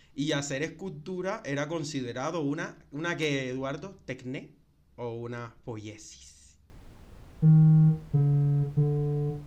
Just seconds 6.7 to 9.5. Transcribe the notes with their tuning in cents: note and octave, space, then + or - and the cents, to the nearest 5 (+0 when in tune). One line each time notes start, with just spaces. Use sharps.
D#3 +15
D3 -45
D3 -5